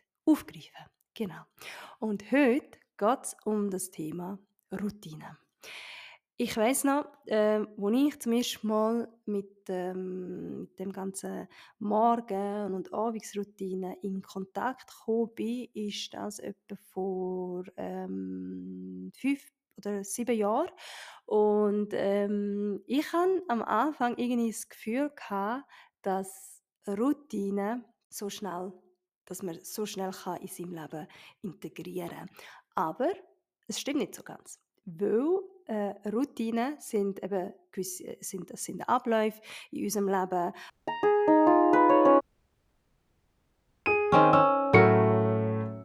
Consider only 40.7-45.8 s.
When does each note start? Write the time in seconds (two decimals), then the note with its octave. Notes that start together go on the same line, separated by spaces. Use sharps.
40.87 A#5
41.03 G#4
41.28 D#4
41.47 F4
41.73 B4
41.89 C#5
42.05 C#4
43.86 G#4 D#7
44.12 D#3 C4 C#4
44.33 C#4 E6
44.73 A2 F#3 A3 A#4 C#7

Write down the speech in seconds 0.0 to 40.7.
aufgreifen sollte. Genau. Und heute geht es um das Thema Routine. Ich weiß noch, äh, wo ich zum ersten Mal mit, ähm, mit dem ganzen Morgen- und Abendsroutine in Kontakt gekommen bin, ist das etwa vor ähm, fünf oder sieben Jahren. Und ähm, ich hatte am Anfang irgendwie das Gefühl gehabt, dass Routine so schnell dass man so schnell kann in seinem Leben integrieren kann. Aber es stimmt nicht so ganz. Weil äh, Routinen sind eben gewisse, sind, das sind Abläufe in unserem Leben